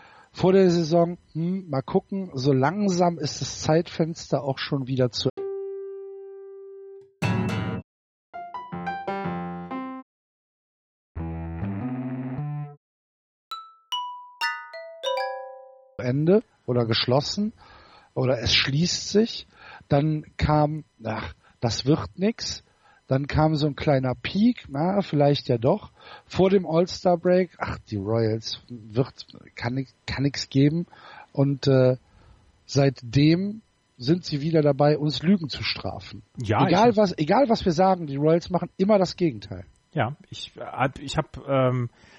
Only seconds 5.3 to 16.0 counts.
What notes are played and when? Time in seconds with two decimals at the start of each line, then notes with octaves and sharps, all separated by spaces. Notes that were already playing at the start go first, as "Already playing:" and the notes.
5.37 G4
7.22 F1 A2 C#3 F#3 E7
7.49 F#2 A2 D#3
8.34 F5
8.54 B5
8.72 F2
8.87 G5
9.07 G3
9.24 F2
9.71 C4
11.16 E2 E3
11.62 G#2 G3 A#3 D4
11.81 C3 B3 C4
12.38 D3
13.51 E6
13.92 B5
14.41 A#5 D#6 F#6 A6 B6
14.73 E5
15.04 C5 C#5 B5
15.17 G5 G#6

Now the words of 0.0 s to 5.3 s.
vor der Saison, hm, mal gucken, so langsam ist das Zeitfenster auch schon wieder zu